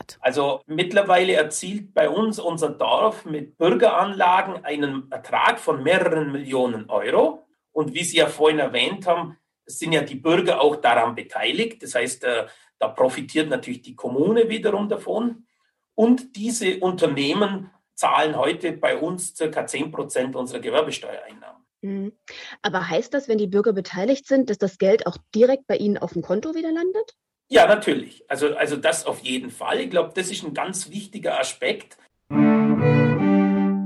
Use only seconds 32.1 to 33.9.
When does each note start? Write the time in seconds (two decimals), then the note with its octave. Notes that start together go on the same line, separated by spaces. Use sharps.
32.33 D3 A3 D4
32.79 A#2 D3 B4
33.18 G3 D4 G4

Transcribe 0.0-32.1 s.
hat? Also mittlerweile erzielt bei uns unser Dorf mit Bürgeranlagen einen Ertrag von mehreren Millionen Euro. Und wie Sie ja vorhin erwähnt haben, sind ja die Bürger auch daran beteiligt. Das heißt, äh, da profitiert natürlich die Kommune wiederum davon. Und diese Unternehmen zahlen heute bei uns circa 10 Prozent unserer Gewerbesteuereinnahmen. Mhm. Aber heißt das, wenn die Bürger beteiligt sind, dass das Geld auch direkt bei Ihnen auf dem Konto wieder landet? Ja, natürlich. Also, also das auf jeden Fall. Ich glaube, das ist ein ganz wichtiger Aspekt.